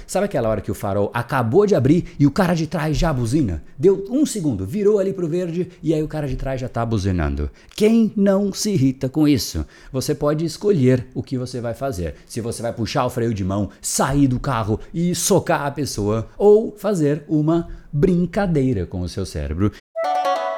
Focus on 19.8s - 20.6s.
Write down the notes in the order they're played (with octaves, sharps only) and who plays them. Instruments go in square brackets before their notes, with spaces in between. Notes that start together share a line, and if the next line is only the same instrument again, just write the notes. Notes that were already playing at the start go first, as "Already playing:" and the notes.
[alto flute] E5
[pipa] D4 [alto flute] F#5
[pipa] D4
[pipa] C#4 [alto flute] F#5
[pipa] B3 [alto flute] E5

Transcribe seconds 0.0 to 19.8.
Sabe aquela hora que o farol acabou de abrir e o cara de trás já buzina? Deu um segundo, virou ali pro verde e aí o cara de trás já tá buzinando. Quem não se irrita com isso? Você pode escolher o que você vai fazer. Se você vai puxar o freio de mão, sair do carro e socar a pessoa ou fazer uma brincadeira com o seu cérebro.